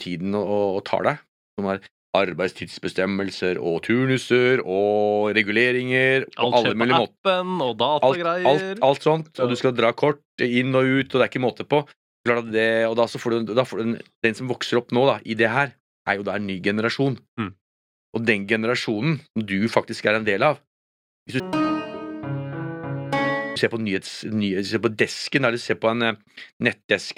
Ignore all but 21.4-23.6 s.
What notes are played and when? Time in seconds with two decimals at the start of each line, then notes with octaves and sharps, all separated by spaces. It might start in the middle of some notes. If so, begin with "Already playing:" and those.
Already playing: F#3
21.53 D#4
21.64 A3
21.94 D#4
22.23 C#3
22.53 E3
22.83 C#3
23.13 A3 C#4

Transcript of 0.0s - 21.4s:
tiden og, og, og tar deg, som er arbeidstidsbestemmelser og turnuser og reguleringer Og Alt skjer på appen og datagreier. alt, alt sånt, og du skal dra kort inn og ut, og det er ikke måte på. Det, og da, så får du, da får du den, Den som vokser opp nå, da, i det her, er jo da en ny generasjon. Mm. Og den generasjonen som du faktisk er en del av Hvis